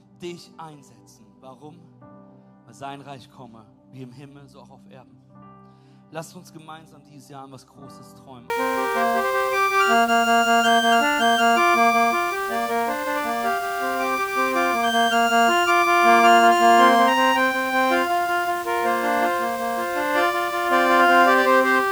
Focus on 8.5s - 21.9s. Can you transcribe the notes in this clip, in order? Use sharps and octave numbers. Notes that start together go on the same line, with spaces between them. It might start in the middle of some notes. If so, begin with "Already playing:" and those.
Already playing: A#4
C4
G4
A#3 C5
G4
C5
G4
G4 D6
G4
F6
A#3
A#3 F6
A#3
A#3
A#3 G6
A#3
F6
D4
A#3 G6
A#3 F6
F4 D6
A#3
A#3
F4
G4
A#3 D5
A#3 A#4
D4 C5
D4
D5
A#3
G4 F5
G4
C4
G4 D6
G4
D6
C4
F4 D6
A#3
G6
A#3
A#3 F6
A#3
F4
F4 D6
F4
A#3
F4 F6
F4
F6
A#3
C4 C6
C4
A#5
C4
C4 G5
C4
C4
F4 F5
F4
F4
F4
F4 A#4
A#3 C5
D4
F4
A#3
A#3
F4
D4
F4 D5
F4
F4
C4 D5
F4
F5
C4
G4 D5
D5
C4 C5
G4 C5